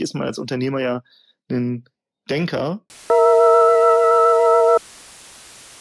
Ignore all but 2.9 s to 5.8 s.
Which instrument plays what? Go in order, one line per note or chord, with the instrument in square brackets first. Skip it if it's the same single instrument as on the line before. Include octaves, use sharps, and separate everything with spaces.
[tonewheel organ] A#4 E5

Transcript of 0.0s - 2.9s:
ist man als Unternehmer ja ein Denker.